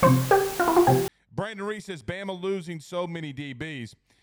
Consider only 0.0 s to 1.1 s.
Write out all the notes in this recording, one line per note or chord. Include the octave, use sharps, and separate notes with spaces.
C3 F3 C5
G4
F4
E4
F4
C3 F3 G4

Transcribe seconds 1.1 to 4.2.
Brandon Reese says Bama losing so many DBs.